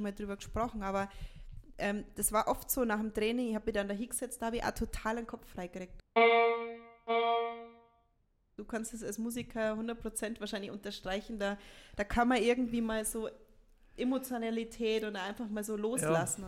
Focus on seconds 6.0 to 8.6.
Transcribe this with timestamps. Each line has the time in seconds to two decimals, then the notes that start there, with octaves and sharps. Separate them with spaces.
6.16 A#3
7.09 A#3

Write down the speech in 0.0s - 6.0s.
mal drüber gesprochen, aber ähm, das war oft so nach dem Training, ich habe mich dann da hingesetzt, da habe ich auch total den Kopf freigekriegt.